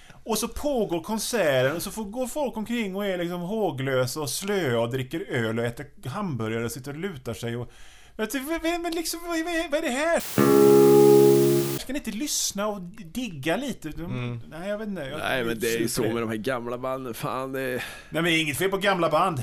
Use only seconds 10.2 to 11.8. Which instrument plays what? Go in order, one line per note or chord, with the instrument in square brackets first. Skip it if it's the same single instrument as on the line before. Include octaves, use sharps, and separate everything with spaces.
[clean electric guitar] C#2 [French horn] G#4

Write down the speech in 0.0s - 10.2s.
och så pågår konserten och så får, går folk omkring och är liksom håglösa och slöa och dricker öl och äter hamburgare och sitter och lutar sig och... Men- liksom, vad är, det här?